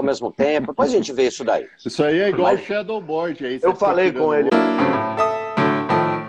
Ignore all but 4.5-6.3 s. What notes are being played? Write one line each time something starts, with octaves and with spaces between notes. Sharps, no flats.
F#3 A#3 D4 E4
G2 C#3 F#3 A3 C4
A2
A4 E5 D#6
A2 D3 F#3 A3
A2 D#3 F3 A3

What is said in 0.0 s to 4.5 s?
mesmo tempo. Depois a gente vê isso daí. Isso aí é igual Mas... Shadowboard. Aí eu falei com ele